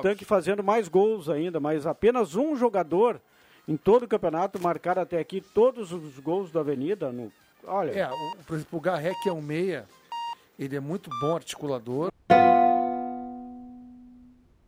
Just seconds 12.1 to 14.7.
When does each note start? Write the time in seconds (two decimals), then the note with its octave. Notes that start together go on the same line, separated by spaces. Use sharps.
12.30 B3 F4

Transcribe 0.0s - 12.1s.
tanque fazendo mais gols ainda, mas apenas um jogador em todo o campeonato marcar até aqui todos os gols da Avenida. No, olha, É, o, por exemplo, o Garré, que é um meia, ele é muito bom articulador.